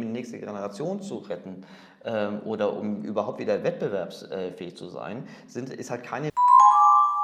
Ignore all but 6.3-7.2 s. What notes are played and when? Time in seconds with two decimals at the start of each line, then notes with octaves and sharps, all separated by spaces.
6.37 B5
6.48 C6
6.60 G#5
6.71 D6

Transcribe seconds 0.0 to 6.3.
in die nächste Generation zu retten ähm, oder um überhaupt wieder wettbewerbsfähig zu sein, sind, ist halt keine